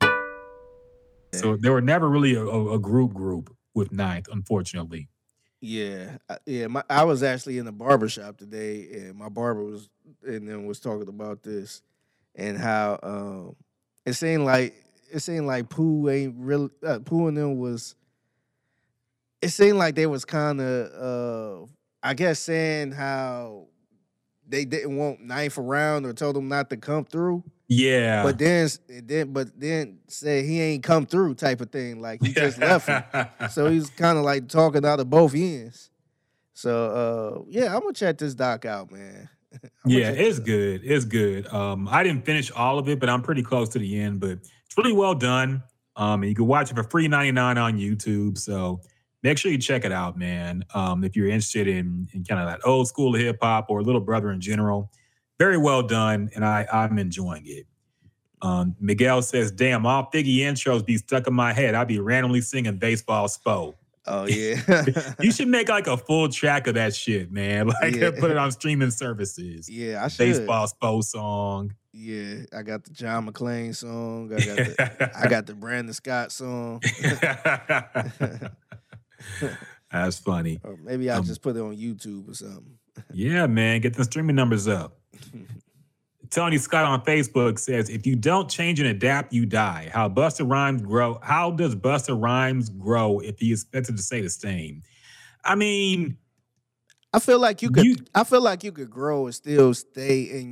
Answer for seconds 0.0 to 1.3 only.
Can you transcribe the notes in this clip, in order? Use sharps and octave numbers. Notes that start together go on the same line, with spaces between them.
B4 D5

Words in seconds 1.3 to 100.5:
So they were never really a, a, group group with Ninth, unfortunately. Yeah, yeah. My, I was actually in the barber shop today, and my barber was and then was talking about this and how um, it seemed like it seemed like Pooh ain't really uh, Pooh and them was. It seemed like they was kind of, uh, I guess, saying how they didn't want Knife around or told him not to come through. Yeah. But then, then, but then said he ain't come through type of thing. Like he just left him. So he's kind of like talking out of both ends. So uh yeah, I'm gonna check this doc out, man. yeah, it's good. It's good. Um, I didn't finish all of it, but I'm pretty close to the end. But it's really well done. Um, and you can watch it for free 99 on YouTube. So make sure you check it out, man. Um, if you're interested in, in kind of that old school hip hop or Little Brother in general, very well done, and I I'm enjoying it. Um, Miguel says, "Damn, all Figgy intros be stuck in my head. I'd be randomly singing baseball spo." Oh yeah. you should make like a full track of that shit, man. Like Yeah. put it on streaming services. Yeah, I should. Baseball spo song. Yeah, I got the John McClane song. I got the I got the Brandon Scott song. That's funny. Or maybe I'll Um, just put it on YouTube or something. Yeah, man, get the streaming numbers up. Tony Scott on Facebook says, "If you don't change and adapt, you die." How Busta Rhymes grow? How does Busta Rhymes grow if he is expected to say the same? I mean, I feel like you could I feel like you could grow and still stay in